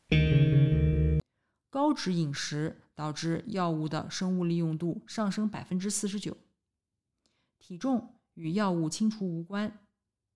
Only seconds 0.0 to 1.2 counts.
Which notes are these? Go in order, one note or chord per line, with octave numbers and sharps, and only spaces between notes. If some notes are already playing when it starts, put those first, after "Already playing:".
D2 D#3
C#3
C#3
D2
D2